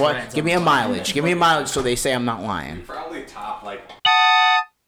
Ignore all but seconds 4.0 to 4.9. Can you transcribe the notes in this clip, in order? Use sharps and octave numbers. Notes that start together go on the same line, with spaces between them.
F#5 A5 D#6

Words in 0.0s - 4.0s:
What? Give me a mileage. Give me a mileage so they say I'm not lying. Probably top like